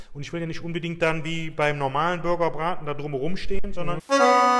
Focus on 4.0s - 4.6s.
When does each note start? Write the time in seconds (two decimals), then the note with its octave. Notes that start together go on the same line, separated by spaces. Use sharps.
4.11 C#4
4.20 B3